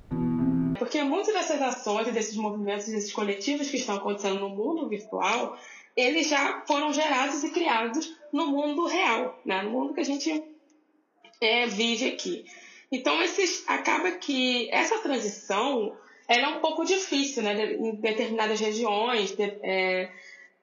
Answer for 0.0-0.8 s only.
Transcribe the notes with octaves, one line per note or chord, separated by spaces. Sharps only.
B2 E3
C3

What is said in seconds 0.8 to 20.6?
Porque muitas dessas ações, desses movimentos, desses coletivos que estão acontecendo no mundo virtual, eles já foram gerados e criados no mundo real, né? No mundo que a gente é, vive aqui. Então, esses, acaba que essa transição ela é um pouco difícil, né? Em determinadas regiões, de, é,